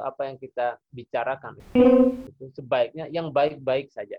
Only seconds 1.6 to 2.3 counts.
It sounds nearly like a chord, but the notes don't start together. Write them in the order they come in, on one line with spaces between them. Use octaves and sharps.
B3 C4 C5